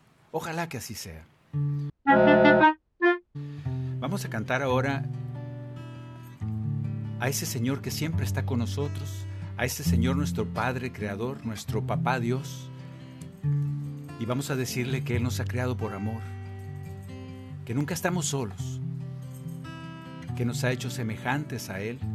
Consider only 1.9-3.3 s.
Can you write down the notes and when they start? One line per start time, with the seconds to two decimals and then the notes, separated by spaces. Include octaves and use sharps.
2.07 D2 C3 F3 G#3 C#4
2.25 D4
2.43 D4
2.60 D#4
3.02 F4